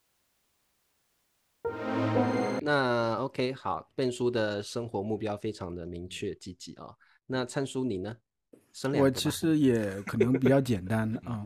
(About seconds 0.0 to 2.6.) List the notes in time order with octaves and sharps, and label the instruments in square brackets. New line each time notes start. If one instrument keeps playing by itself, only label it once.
[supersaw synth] A2 C4 D#4 [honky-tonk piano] A#4
[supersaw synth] B2 G#3 C7 [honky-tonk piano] B3 C4 A#4